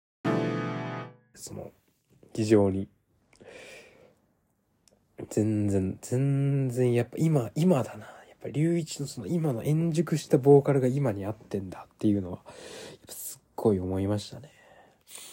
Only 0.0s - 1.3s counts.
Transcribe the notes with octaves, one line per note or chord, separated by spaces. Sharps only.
B2 D3 E3 F3 G3 A3